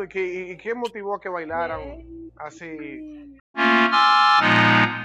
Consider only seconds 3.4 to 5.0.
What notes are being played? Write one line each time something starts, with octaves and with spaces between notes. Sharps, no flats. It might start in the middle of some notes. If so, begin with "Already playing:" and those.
A3 A#3 C#4 F4
G#5 C6 D6 E6 F6 A6
A#2 F3 G#3 B3 D#4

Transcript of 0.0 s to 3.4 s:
¿Y, qué, quién motivó a que bailaran así?